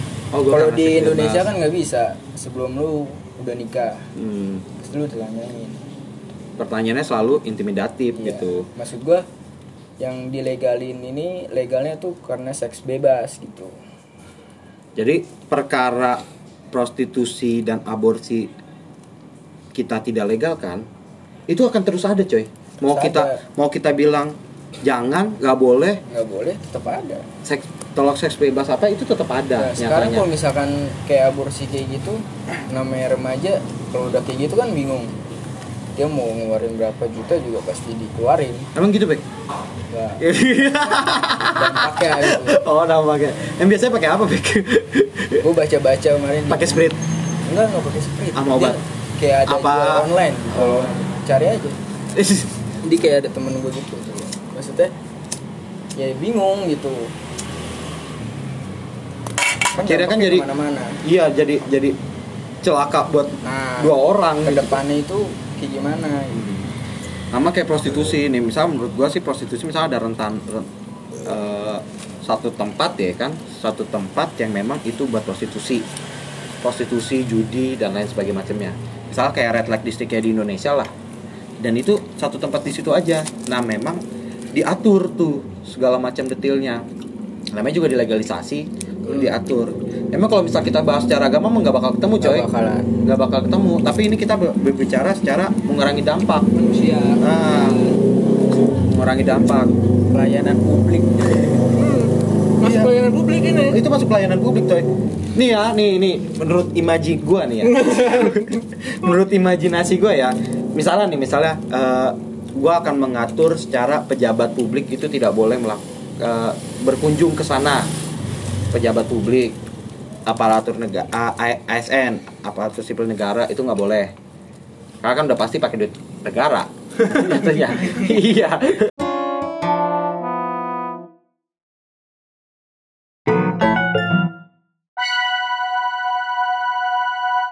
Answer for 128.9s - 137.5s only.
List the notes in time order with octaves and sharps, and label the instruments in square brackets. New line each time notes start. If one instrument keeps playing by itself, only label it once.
[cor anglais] C#4 [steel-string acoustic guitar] D4 F4
[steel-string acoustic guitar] E4
[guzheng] F3 [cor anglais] D4
[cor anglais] B3
[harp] A#2 F3 [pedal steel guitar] D#3 F#3 B3 [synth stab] A3 B5
[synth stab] C2 C#5 G#6 [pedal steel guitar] A3 E4
[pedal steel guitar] F#5 [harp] G#5
[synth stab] A2 A6 [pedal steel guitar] F5
[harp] E3 F#3 B3
[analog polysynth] F#5 B5 F#6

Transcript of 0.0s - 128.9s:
Oh, gua kalau di Indonesia bebas. kan nggak bisa sebelum lu udah nikah Hmm, pasti lu ditanyain pertanyaannya selalu intimidatif Iya. gitu. maksud gua yang dilegalin ini legalnya tuh karena seks bebas gitu Jadi perkara prostitusi dan aborsi kita tidak legal kan? Itu akan terus ada, coy. Mau Terus kita ada. mau kita bilang jangan, nggak boleh, nggak boleh tetap ada seks tolak seks bebas apa itu tetap ada Nah, sekarang nyatanya. kalau misalkan kayak aborsi kayak gitu namanya remaja kalau udah kayak gitu kan bingung dia mau ngeluarin berapa juta juga pasti dikeluarin Emang gitu, Bek? Nah, dampaknya gitu oh, dampaknya. Yang biasanya pakai apa, Bek? gue baca-baca kemarin pakai sprit. enggak enggak pakai sprit Ah, Dia obat. kayak ada Apa? jual online kalau cari aja jadi kayak ada temen gue gitu maksudnya ya bingung gitu Akhirnya kan jadi- mana iya, jadi jadi celaka buat nah dua orang ke gitu. depannya itu kayak gimana gitu. sama kayak prostitusi nih misal menurut gua sih prostitusi misal ada rentan ren- eh, satu tempat ya kan satu tempat yang memang itu buat prostitusi prostitusi judi dan lain sebagainya macamnya. Misal kayak red light district kayak di Indonesia lah. Dan itu satu tempat di situ aja. Nah memang diatur tuh segala macam detailnya. Namanya juga dilegalisasi diatur emang kalau misal kita bahas secara agama mah nggak bakal ketemu coy Nggak bakalan. nggak bakal ketemu tapi ini kita ber- berbicara secara mengurangi dampak manusia Nah, mengurangi dampak. pelayanan publik masuk pelayanan publik ini Itu masuk pelayanan publik, coy. Nih ya, nih nih menurut imaji gua nih ya. menurut imajinasi gua ya. Misalnya nih, misalnya eh, gua akan mengatur secara pejabat publik itu tidak boleh melak- eh, berkunjung ke sana. Pejabat publik, aparatur negara, ASN, aparatur sipil negara itu nggak boleh. Karena kan udah pasti pakai duit negara. Jatuhnya. iya.